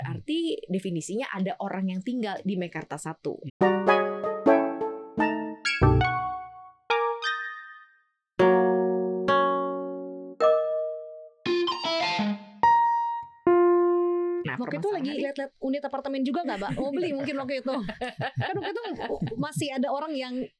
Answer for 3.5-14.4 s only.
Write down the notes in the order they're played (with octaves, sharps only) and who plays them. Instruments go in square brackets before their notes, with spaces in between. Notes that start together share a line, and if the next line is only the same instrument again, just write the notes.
[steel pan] G3 F#4 D5 A#5
F#4 G#4 C#5 D#5 G#5 B5
A4 D#5
C#4 E4 A4 C#5 E5 G5
A4
A3 D#4 A5 A#5
[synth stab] F6 G#6 C#7 D7 E7
C2 G2 B2 D#3 G4 A4
F#5 C#6
A#4 G#5 A#5 D6
D#6 G6 A6 A#6
[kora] F#3 A#3
C#4
[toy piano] A#4 D#5 D6
[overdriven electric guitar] F4
A#5 C6
E4
F5 A5
G#3
[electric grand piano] A#5
F4